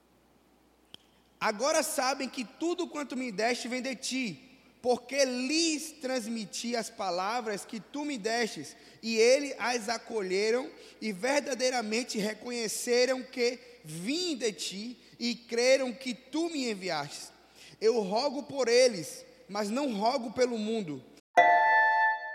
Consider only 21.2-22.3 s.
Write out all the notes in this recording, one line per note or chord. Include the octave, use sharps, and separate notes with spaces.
D#5 F5 A5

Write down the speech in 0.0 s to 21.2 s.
Agora sabem que tudo quanto me deste vem de ti, porque lhes transmiti as palavras que tu me destes, e eles as acolheram e verdadeiramente reconheceram que vim de ti e creram que tu me enviaste. Eu rogo por eles, mas não rogo pelo mundo